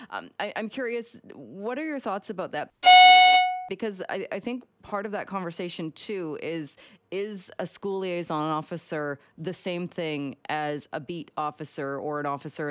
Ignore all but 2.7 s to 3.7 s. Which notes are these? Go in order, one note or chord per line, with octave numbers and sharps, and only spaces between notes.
F#5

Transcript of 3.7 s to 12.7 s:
Because I, I think part of that conversation too is is a school liaison officer the same thing as a beat officer or an officer